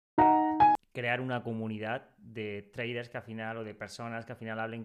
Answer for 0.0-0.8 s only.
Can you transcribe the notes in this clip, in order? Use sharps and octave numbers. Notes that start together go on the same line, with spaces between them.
D#4 F#5 A#5
G#5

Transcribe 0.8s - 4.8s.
crear una comunidad de traders que al final o de personas que al final hablen